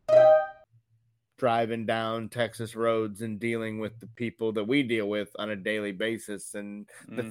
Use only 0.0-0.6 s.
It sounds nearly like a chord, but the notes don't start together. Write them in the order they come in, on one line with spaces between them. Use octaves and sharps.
D#5 E5 G5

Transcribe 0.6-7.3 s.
driving down Texas roads and dealing with the people that we deal with on a daily basis and the Mhm.